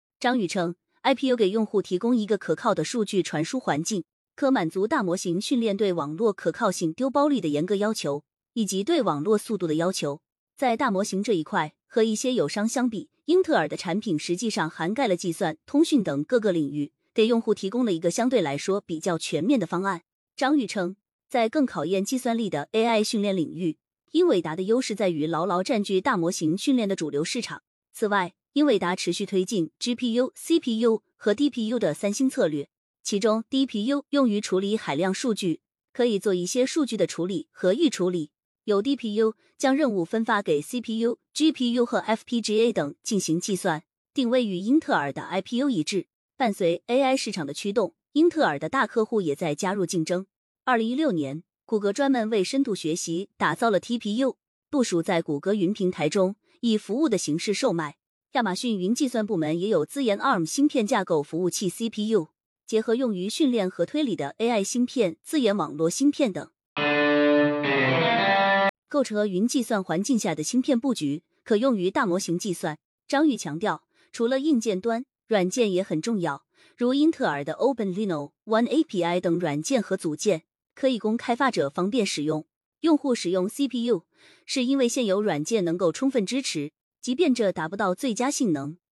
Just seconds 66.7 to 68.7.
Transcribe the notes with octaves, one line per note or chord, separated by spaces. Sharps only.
D3
C#3
C3
E3
A#3
G3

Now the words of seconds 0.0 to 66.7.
张宇称，IPU 给用户提供一个可靠的数据传输环境。可满足大模型训练对网络可靠性、丢包率的严格要求，以及对网络速度的要求。在大模型这一块，和一些友商相比，英特尔的产品实际上涵盖了计算、通讯等各个领域，给用户提供了一个相对来说比较全面的方案。张宇称，在更考验计算力的 AI 训练领域，英伟达的优势在于牢牢占据大模型训练的主流市场。此外，英伟达持续推进 GPU、CPU 和 DPU 的三星策略。其中，DPU 用于处理海量数据，可以做一些数据的处理和预处理；有 DPU 将任务分发给 CPU、GPU 和 FPGA 等进行计算。定位与英特尔的 IPU 一致。伴随 AI 市场的驱动，英特尔的大客户也在加入竞争。二零一六年，谷歌专门为深度学习打造了 TPU，部署在谷歌云平台中，以服务的形式售卖。亚马逊云计算部门也有自研 ARM 芯片架构服务器 CPU。结合用于训练和推理的 AI 芯片、自研网络芯片等，